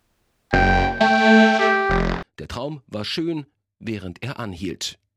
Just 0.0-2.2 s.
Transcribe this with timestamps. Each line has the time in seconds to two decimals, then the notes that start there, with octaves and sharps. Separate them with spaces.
0.53 F#1 G5
1.01 A3 G5
1.59 G4
1.89 F1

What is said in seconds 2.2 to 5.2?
Der Traum war schön, während er anhielt.